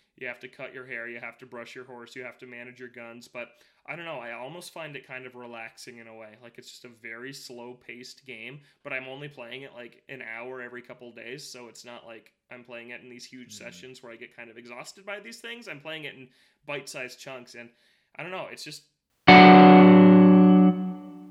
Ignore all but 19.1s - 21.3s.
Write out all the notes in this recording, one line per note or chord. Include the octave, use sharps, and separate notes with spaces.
F#3 D4 F#5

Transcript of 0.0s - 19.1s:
you have to cut your hair, you have to brush your horse, you have to manage your guns. But I don't know, I almost find it kind of relaxing in a way. Like it's just a very slow paced game, but I'm only playing it like an hour every couple days. So it's not like I'm playing it in these huge mm-hmm. sessions where I get kind of exhausted by these things. I'm playing it in bite sized chunks. And I don't know, it's just.